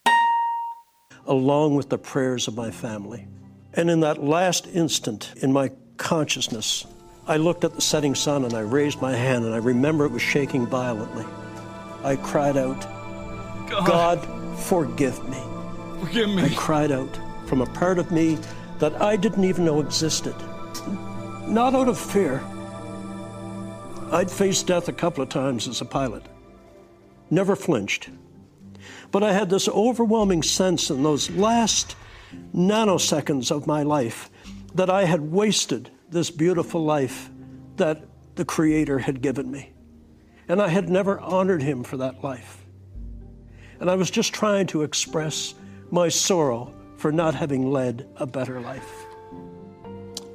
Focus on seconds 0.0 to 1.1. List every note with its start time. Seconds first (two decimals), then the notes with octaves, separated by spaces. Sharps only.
0.06 A#5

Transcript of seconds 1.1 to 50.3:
along with the prayers of my family. And in that last instant in my consciousness, I looked at the setting sun and I raised my hand and I remember it was shaking violently. I cried out, God, God forgive me. Forgive me. I cried out from a part of me that I didn't even know existed. Not out of fear. I'd faced death a couple of times as a pilot, never flinched. But I had this overwhelming sense in those last nanoseconds of my life that I had wasted this beautiful life that the Creator had given me. And I had never honored Him for that life. And I was just trying to express my sorrow for not having led a better life.